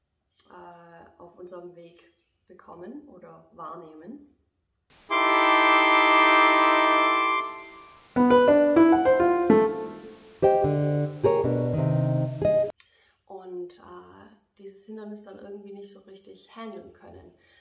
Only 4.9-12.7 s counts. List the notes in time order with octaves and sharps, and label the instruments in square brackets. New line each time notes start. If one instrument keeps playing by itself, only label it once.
[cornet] D#4 [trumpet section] E4 G4 A4 [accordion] C6 D6
[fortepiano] B3
B4
D4
E4
F#5
C5
F4
A3
[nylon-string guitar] G4 C5 D#5 G5
D3
G4 G#4 A#4 C#5
B2 D4
C3 D#3
G#4 D#5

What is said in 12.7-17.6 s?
und äh, dieses Hindernis dann irgendwie nicht so richtig handeln können.